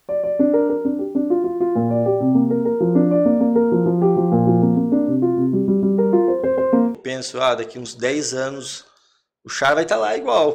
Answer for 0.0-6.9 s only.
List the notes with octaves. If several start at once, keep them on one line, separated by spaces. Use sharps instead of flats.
D5
D5
D4
A#4
A#4
D4
G4
D4
F4
F4
F4
A#2
D5
G4
C3
A#3
A#4
A#4
F3
D4
D5
A#3
A#3
A#4
F3
F3
G4
F3
A#2
F3
A#3
A#3
D4
C3
F4
C3
G3
G3
G3
A#4
F4
C5
C5
C5
A#3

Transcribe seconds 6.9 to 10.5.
penso, ah, daqui uns 10 anos o char vai estar lá igual,